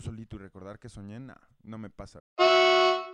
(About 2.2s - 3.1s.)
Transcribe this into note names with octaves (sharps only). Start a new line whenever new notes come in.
F#4 E5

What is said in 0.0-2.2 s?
solito y recordar que soñé, nah, no me pasa,